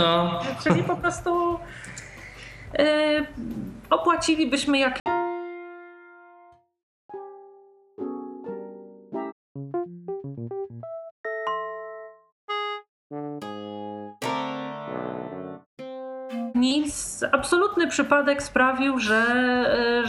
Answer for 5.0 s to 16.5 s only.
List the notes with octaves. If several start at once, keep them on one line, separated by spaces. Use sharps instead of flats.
F4 F5 A#5
G4 G#5
B3 C#4 F#4 G#4 A4
G3 A#4 A5
A3 C#4 E4 G4 E5 A#5
C#3
F4
F3
G4
C#3
A#2
G4
A#2
E5
A4 E5 A#6
C6
G#4
D3
G#2 G#4
D3 A3 C4 A#4
B1
F#2
C4
A#3